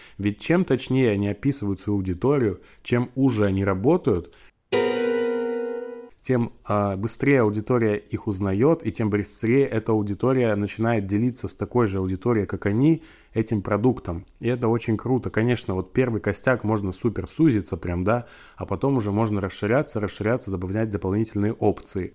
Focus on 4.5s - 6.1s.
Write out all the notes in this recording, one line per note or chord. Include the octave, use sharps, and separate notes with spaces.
B3 C4 G#4 A#4 B4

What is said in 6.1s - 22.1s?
тем э, быстрее аудитория их узнает, и тем быстрее эта аудитория начинает делиться с такой же аудиторией, как они, этим продуктом. И это очень круто. Конечно, вот первый костяк можно супер сузиться прям, да, а потом уже можно расширяться, расширяться, добавлять дополнительные опции.